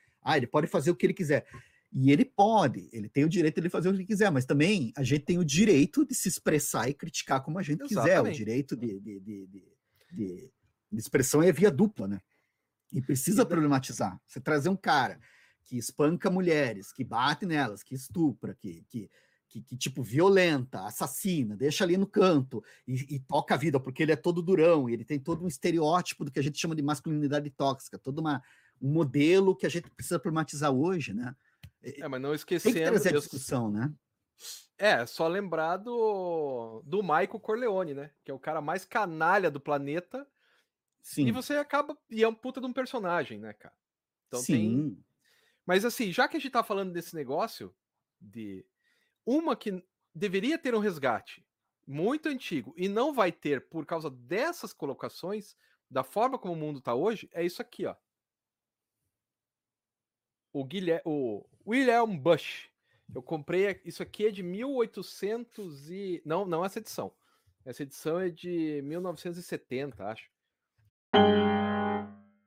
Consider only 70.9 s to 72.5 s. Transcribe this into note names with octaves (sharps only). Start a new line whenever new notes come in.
G2 G#3 G5 F#7 G7